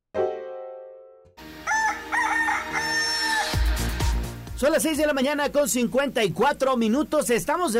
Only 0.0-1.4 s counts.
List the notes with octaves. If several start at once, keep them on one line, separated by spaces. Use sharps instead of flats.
F#4 G4 A4 C5 D#5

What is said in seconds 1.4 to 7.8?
Son las 6 de la mañana con 54 minutos. Estamos de